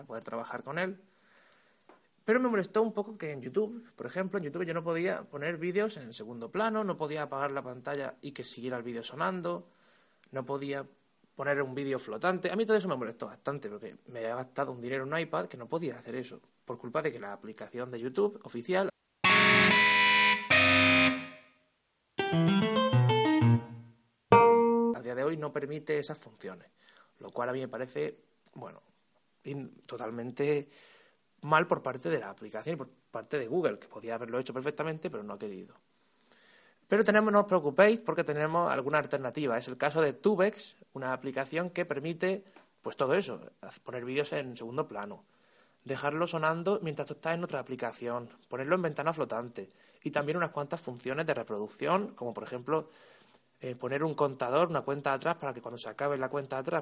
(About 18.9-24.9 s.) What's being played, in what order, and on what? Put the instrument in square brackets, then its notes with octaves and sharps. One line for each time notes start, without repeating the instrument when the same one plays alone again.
[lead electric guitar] F#3 G#3
G#3 B4
C4 D#5
G4
E3
G3
A3
C5
B2
A4
D#4
A#2
[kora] A#3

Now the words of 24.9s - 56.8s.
a día de hoy no permite esas funciones, lo cual a mí me parece, bueno, totalmente mal por parte de la aplicación y por parte de Google, que podía haberlo hecho perfectamente, pero no ha querido. Pero tenemos, no os preocupéis porque tenemos alguna alternativa. Es el caso de Tubex, una aplicación que permite pues todo eso, poner vídeos en segundo plano, dejarlo sonando mientras tú estás en otra aplicación, ponerlo en ventana flotante y también unas cuantas funciones de reproducción, como por ejemplo eh, poner un contador, una cuenta atrás, para que cuando se acabe la cuenta atrás,